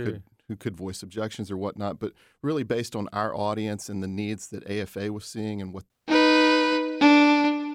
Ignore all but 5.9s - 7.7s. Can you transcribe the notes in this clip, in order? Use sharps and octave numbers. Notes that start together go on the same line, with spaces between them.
D#4 B4
D4